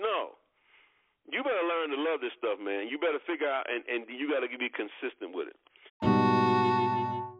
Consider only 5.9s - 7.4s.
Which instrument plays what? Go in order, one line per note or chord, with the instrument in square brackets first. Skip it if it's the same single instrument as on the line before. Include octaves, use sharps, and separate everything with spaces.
[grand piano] G#2 B2 G3 [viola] F#4 [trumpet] A5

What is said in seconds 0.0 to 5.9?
No. You better learn to love this stuff, man. You better figure out, and, and you got to be consistent with it.